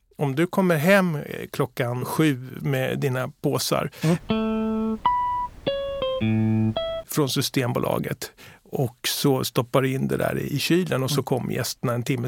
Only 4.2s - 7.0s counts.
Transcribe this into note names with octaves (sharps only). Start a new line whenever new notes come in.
A3
B5
C#5
C5
A2
E5